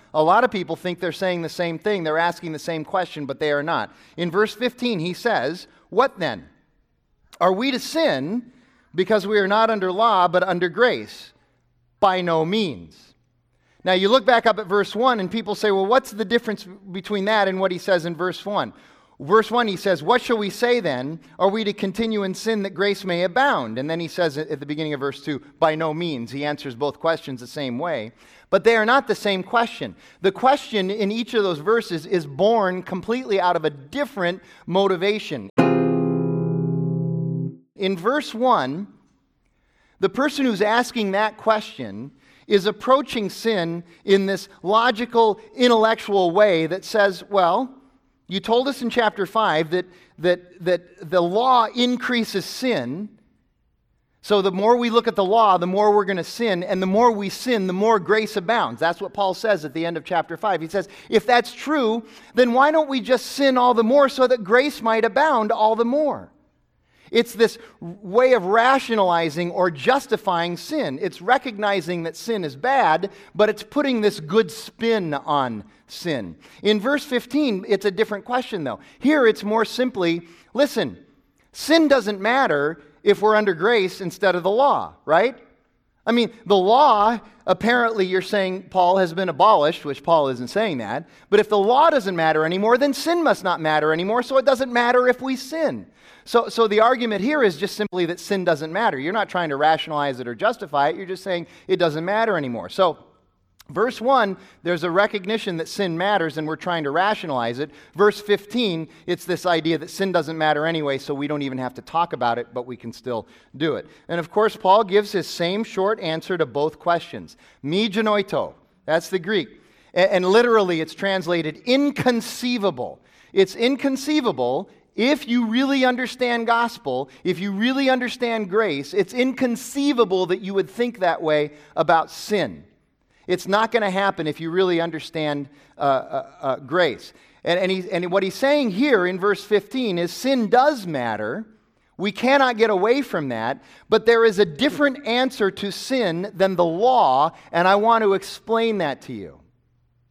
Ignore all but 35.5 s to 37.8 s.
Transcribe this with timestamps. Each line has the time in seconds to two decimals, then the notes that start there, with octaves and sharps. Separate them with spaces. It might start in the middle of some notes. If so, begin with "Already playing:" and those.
35.58 C3 E3 C4 F4 G#4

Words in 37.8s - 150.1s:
In verse 1, the person who's asking that question is approaching sin in this logical, intellectual way that says, well, you told us in chapter 5 that, that, that the law increases sin. So the more we look at the law, the more we're going to sin. And the more we sin, the more grace abounds. That's what Paul says at the end of chapter 5. He says, if that's true, then why don't we just sin all the more so that grace might abound all the more? It's this way of rationalizing or justifying sin. It's recognizing that sin is bad, but it's putting this good spin on sin. In verse 15, it's a different question, though. Here, it's more simply listen, sin doesn't matter if we're under grace instead of the law, right? I mean, the law, apparently, you're saying, Paul, has been abolished, which Paul isn't saying that. But if the law doesn't matter anymore, then sin must not matter anymore, so it doesn't matter if we sin. So, so the argument here is just simply that sin doesn't matter. You're not trying to rationalize it or justify it. You're just saying it doesn't matter anymore. So, Verse 1, there's a recognition that sin matters and we're trying to rationalize it. Verse 15, it's this idea that sin doesn't matter anyway, so we don't even have to talk about it, but we can still do it. And of course, Paul gives his same short answer to both questions. Me genoito, that's the Greek. And, and literally, it's translated inconceivable. It's inconceivable if you really understand gospel, if you really understand grace, it's inconceivable that you would think that way about sin. It's not going to happen if you really understand uh, uh, uh, grace. And, and, he, and what he's saying here in verse 15 is sin does matter. We cannot get away from that, but there is a different answer to sin than the law, and I want to explain that to you.